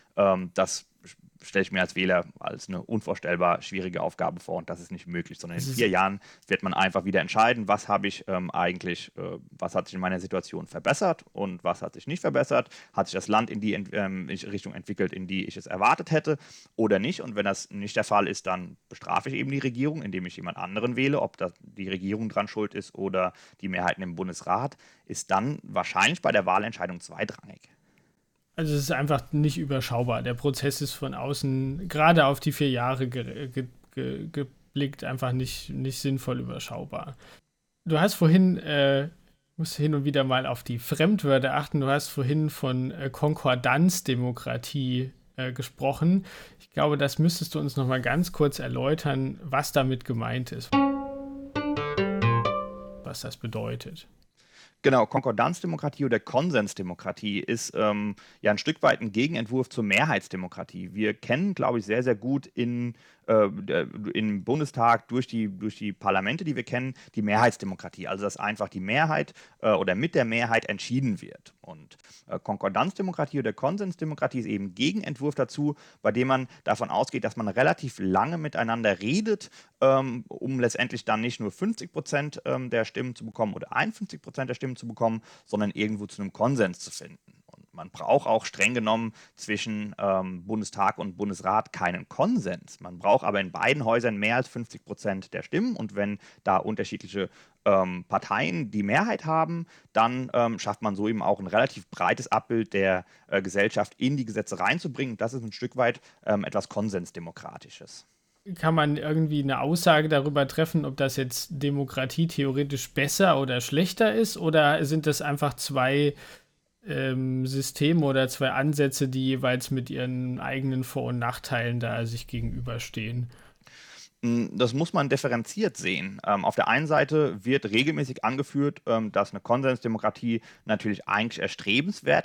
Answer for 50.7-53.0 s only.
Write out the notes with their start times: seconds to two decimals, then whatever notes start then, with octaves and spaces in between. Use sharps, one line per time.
50.72 C#4
51.56 D4
51.77 D3
51.97 G3
52.22 A#2
52.45 D5